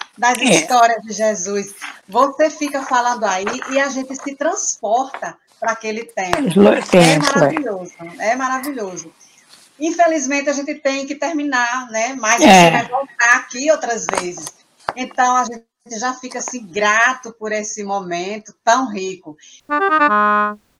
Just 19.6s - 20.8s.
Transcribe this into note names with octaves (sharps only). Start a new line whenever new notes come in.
D4
G4
D#4
D4
G#3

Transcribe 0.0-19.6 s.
Das é. histórias de Jesus. Você fica falando aí e a gente se transporta para aquele tempo. tempo. É maravilhoso. É maravilhoso. Infelizmente, a gente tem que terminar, né? Mas a gente é. vai voltar aqui outras vezes. Então, a gente já fica assim, grato por esse momento tão rico.